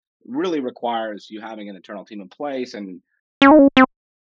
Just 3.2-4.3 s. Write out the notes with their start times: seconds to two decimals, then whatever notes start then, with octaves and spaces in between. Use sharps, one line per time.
3.42 C#4
3.51 D#4
3.59 C#4
3.77 C4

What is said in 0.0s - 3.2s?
really requires you having an internal team in place and